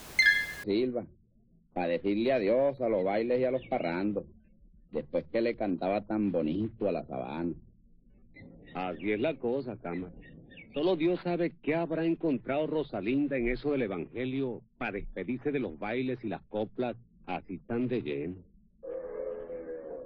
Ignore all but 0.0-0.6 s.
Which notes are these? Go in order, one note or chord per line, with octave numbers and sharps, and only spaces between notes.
G#6 A6 C7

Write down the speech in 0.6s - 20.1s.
Silva? Para decirle adiós a los bailes y a los parrandos. Después que le cantaba tan bonito a la sabana. Así es la cosa, Cama. Solo Dios sabe qué habrá encontrado Rosalinda en eso del Evangelio para despedirse de los bailes y las coplas así tan de lleno.